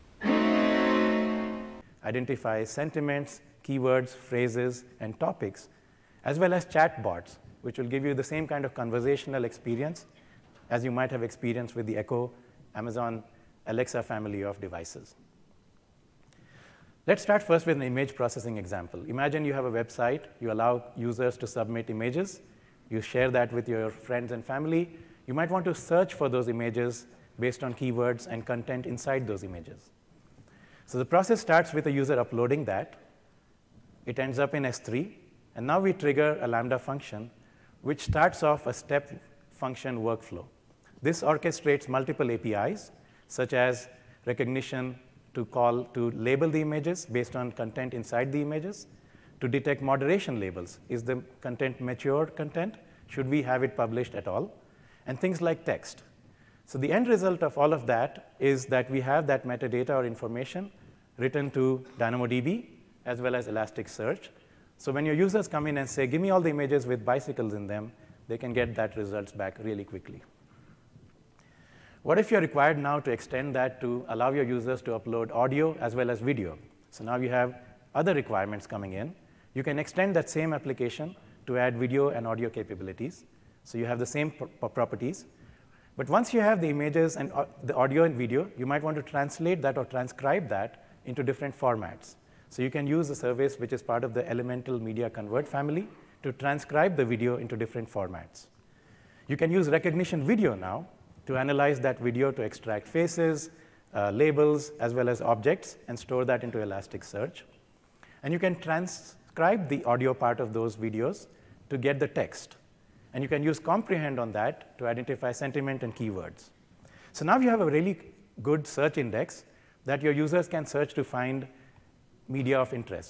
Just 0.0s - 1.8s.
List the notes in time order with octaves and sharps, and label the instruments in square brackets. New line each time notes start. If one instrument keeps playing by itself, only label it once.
[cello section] A3 C4 C#4 D#4 F#4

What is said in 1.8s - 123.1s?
identify sentiments, keywords, phrases, and topics, as well as chatbots, which will give you the same kind of conversational experience as you might have experienced with the Echo Amazon Alexa family of devices. Let's start first with an image processing example. Imagine you have a website, you allow users to submit images, you share that with your friends and family. You might want to search for those images based on keywords and content inside those images. So the process starts with a user uploading that. It ends up in S3, and now we trigger a Lambda function, which starts off a step function workflow. This orchestrates multiple APIs, such as Rekognition to call to label the images based on content inside the images, to detect moderation labels. Is the content mature content? Should we have it published at all? And things like text. So the end result of all of that is that we have that metadata or information written to DynamoDB as well as Elasticsearch. So when your users come in and say, give me all the images with bicycles in them, they can get that results back really quickly. What if you're required now to extend that to allow your users to upload audio as well as video? So now you have other requirements coming in. You can extend that same application to add video and audio capabilities. So you have the same properties. But once you have the images and uh, the audio and video, you might want to translate that or transcribe that into different formats. So you can use a service which is part of the Elemental MediaConvert family to transcribe the video into different formats. You can use Rekognition video now to analyze that video to extract faces, uh, labels, as well as objects, and store that into Elasticsearch. And you can transcribe the audio part of those videos to get the text. And you can use comprehend on that to identify sentiment and keywords. So now you have a really good search index that your users can search to find media of interest.